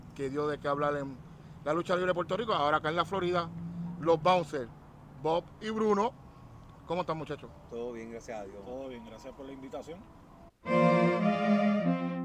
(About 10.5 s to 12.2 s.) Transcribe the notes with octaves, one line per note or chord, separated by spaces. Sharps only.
E3 F3 A#3 F4 C5 D5
G#3 D5 D#5 F5
F3 C4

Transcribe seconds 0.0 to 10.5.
que dio de qué hablar en la lucha libre de Puerto Rico. Ahora acá en la Florida, los bouncers, Bob y Bruno. ¿Cómo están muchachos? Todo bien, gracias a Dios. Todo bien, gracias por la invitación.